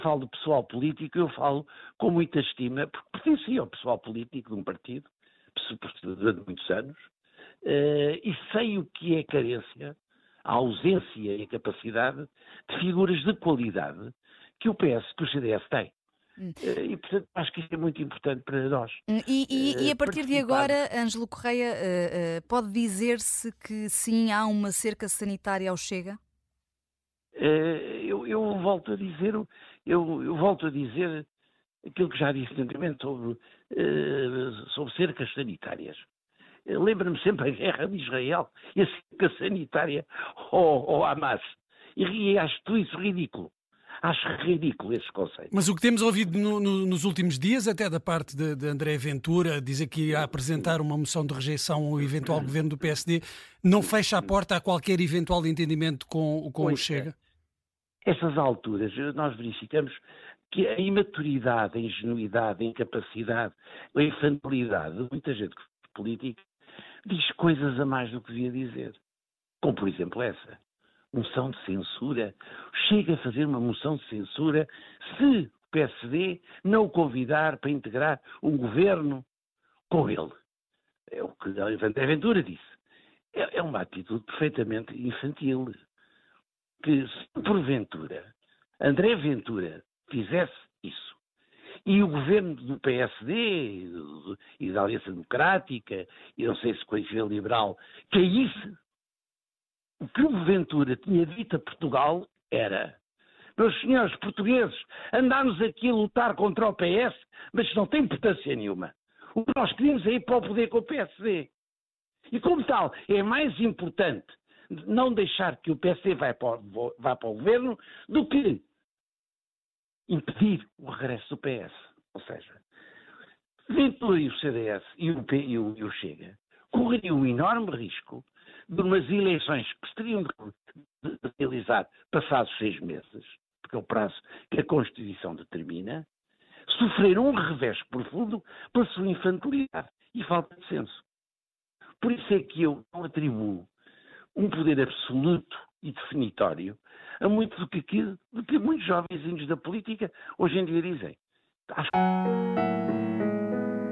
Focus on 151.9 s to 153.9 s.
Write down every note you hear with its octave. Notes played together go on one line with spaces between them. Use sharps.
F#3 F#5 G#5
A#3
A2 E5 F#5
A2
G#3
B3